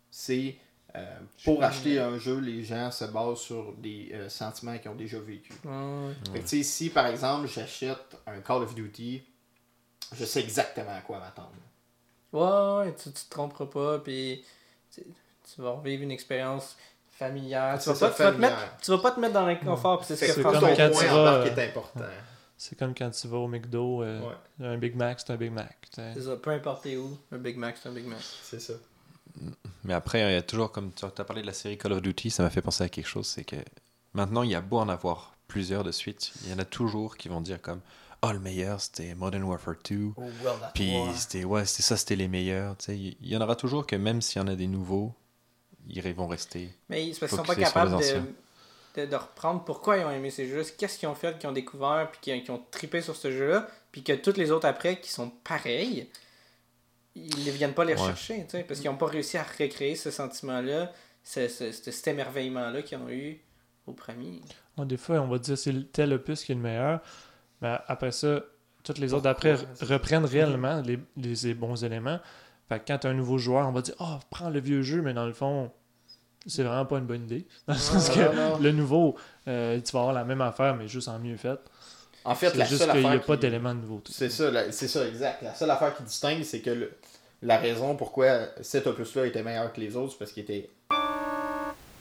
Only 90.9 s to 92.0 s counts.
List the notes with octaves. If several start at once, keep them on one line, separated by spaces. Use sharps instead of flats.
D4 D#4 C#5 D6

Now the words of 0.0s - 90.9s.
c'est euh, pour acheter un jeu, les gens se basent sur des euh, sentiments qu'ils ont déjà vécu. Ouais. Fait que, si par exemple j'achète un Call of Duty, je sais exactement à quoi m'attendre. Ouais, ouais, tu, tu te tromperas pas, puis tu, tu vas revivre une expérience familiale. Tu vas, pas, vas te mettre, tu vas pas te mettre dans l'inconfort, c'est ce que comme quand point tu en vas, euh, est important. C'est comme quand tu vas au McDo, euh, Ouais, un Big Mac, c'est un Big Mac. C'est ça, peu importe où, un Big Mac, c'est un Big Mac. c'est ça. Mais après, il y a toujours, comme tu as parlé de la série Call of Duty, ça m'a fait penser à quelque chose, c'est que maintenant, il y a beau en avoir plusieurs de suite, il y en a toujours qui vont dire comme Oh, le meilleur, c'était Modern Warfare 2. Oh, well, that Puis c'était ouais, c'était ça, c'était les meilleurs. Tu sais, il y en aura toujours que même s'il y en a des nouveaux, ils vont rester. Mais c'est parce qu'ils sont pas capables les de, de, de reprendre pourquoi ils ont aimé ces jeux-là, qu'est-ce qu'ils ont fait, qu'ils ont découvert, puis qu'ils qui ont trippé sur ce jeu-là, puis que tous les autres après qui sont pareils, ils ne viennent pas les Ouais. rechercher, tu sais, parce qu'ils n'ont pas réussi à recréer ce sentiment-là, ce, ce- ce- cet émerveillement-là qu'ils ont eu au premier. Des fois, on va dire c'est tel opus qui est le meilleur, mais après ça, toutes les autres d'après reprennent réellement les, les- les bons éléments. Fait que quand tu as un nouveau joueur, on va dire Oh, prends le vieux jeu, mais dans le fond, c'est vraiment pas une bonne idée. Dans le sens Non, que non, non. le nouveau, euh, tu vas avoir la même affaire, mais juste en mieux fait. En fait, la juste seule qu'il n'y a affaire pas qui- d'élément de nouveauté. C'est ça, c'est ça, exact. La seule affaire qui distingue, c'est que le- la raison pourquoi cet opus-là était meilleur que les autres, c'est parce qu'il était